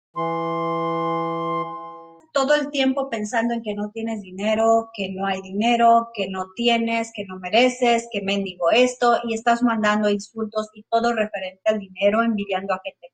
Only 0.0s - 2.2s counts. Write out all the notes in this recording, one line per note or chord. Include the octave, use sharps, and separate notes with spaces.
E3 C6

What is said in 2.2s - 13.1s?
todo el tiempo pensando en que no tienes dinero, que no hay dinero, que no tienes, que no mereces, que mendigo esto, y estás mandando insultos y todo referente al dinero, envidiando a gente